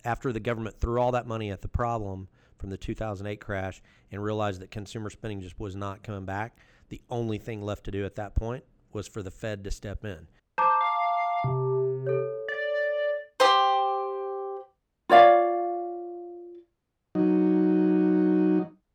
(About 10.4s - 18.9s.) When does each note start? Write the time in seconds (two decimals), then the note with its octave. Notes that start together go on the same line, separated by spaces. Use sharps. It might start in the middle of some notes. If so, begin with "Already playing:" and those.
10.58 C5 A5 A#5 D6
10.81 F5
11.44 C3
12.07 A4 C#5
12.48 D5
13.40 G4 C5
15.09 F4 C#5 D5 F5
17.15 F#3 D#4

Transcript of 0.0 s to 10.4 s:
After the government threw all that money at the problem, from the 2008 crash and realized that consumer spending just was not coming back, the only thing left to do at that point was for the Fed to step in.